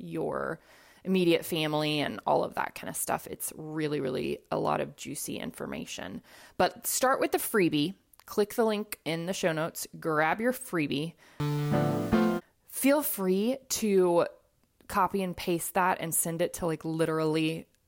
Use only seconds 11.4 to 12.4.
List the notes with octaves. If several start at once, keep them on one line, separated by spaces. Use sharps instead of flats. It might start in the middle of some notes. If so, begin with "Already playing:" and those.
Already playing: D3
A2 F3 B3 D4 A4
F3 A3 B3 F4 C5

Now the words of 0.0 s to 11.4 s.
your immediate family and all of that kind of stuff. It's really, really a lot of juicy information. But start with the freebie. Click the link in the show notes, grab your freebie.